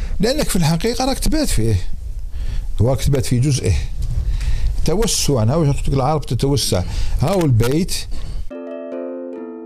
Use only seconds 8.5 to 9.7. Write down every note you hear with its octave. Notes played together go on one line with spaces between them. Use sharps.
C4 F4 A4 D5
E5
D5
C4 F4 A4 C5
B3 E4 A4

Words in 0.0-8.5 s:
لأنك في الحقيقة راك تبات فيه. راك تبات في جزئه. توسعا هاو العرب تتوسع هاو البيت